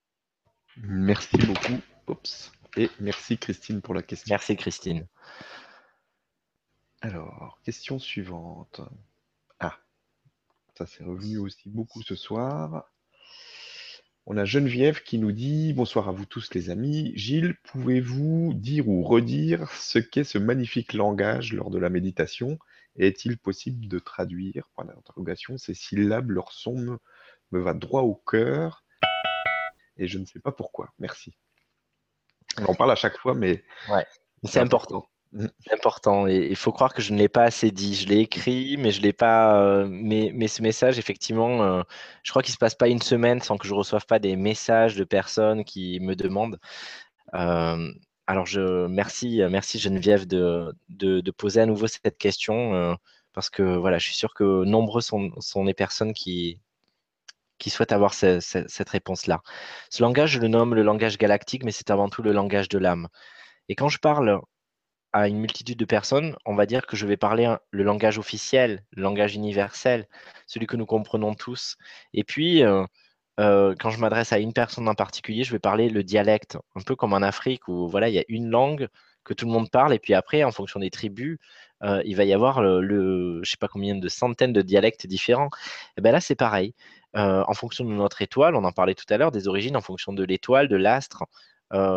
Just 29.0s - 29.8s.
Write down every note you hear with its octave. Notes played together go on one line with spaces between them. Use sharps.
E5 F#5
E5 F#5
E5 F#5